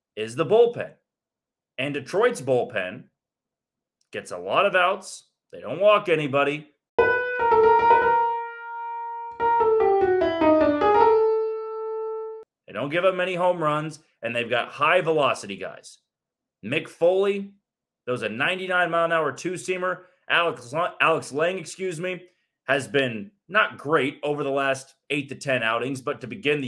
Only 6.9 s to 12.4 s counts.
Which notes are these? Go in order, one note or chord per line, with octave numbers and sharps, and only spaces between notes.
B4
A#4
A4
A#4
A#4
B4
A#4
A#4
A4
G4
F#4
E4
D#4
D4
G#4
A#4
A4